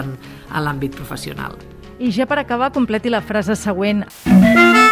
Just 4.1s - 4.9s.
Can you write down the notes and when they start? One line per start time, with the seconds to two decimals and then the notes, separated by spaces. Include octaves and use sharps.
4.26 F#3 B3 E4
4.42 A#3 E5
4.56 F4 F5
4.74 B3 A4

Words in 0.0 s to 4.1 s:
en, en l'àmbit professional. I ja per acabar, completi la frase següent.